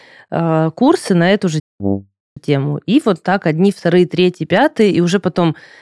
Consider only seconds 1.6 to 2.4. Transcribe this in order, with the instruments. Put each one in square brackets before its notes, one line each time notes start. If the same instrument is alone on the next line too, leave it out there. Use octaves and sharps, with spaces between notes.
[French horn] G2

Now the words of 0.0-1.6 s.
э, курсы на эту же